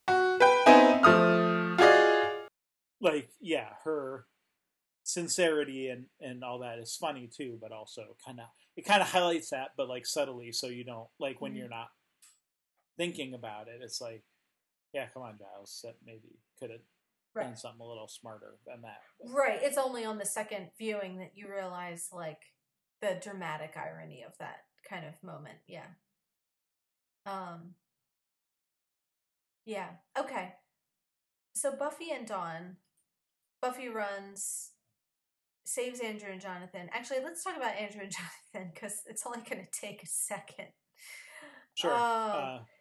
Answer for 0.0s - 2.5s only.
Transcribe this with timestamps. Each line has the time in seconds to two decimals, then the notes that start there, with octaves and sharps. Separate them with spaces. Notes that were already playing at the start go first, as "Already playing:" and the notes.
0.08 F#4
0.40 B4 G5
0.66 B3 C4 D#4 E4 G#5
1.03 F3 A3 D#6 F6
1.78 F4 F#4 G#4 D5 D#5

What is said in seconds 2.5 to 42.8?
like yeah, her sincerity and and all that is funny too, but also kind of it kind of highlights that, but like subtly, so you don't like when Mhm. you're not thinking about it. It's like, yeah, come on, Giles, that maybe could have done right, something a little smarter than that. But- right. It's only on the second viewing that you realize like the dramatic irony of that kind of moment. Yeah. Um. Yeah. Okay. So Buffy and Dawn. Buffy runs, saves Andrew and Jonathan. Actually, let's talk about Andrew and Jonathan because it's only going to take a second. Sure. Um, uh,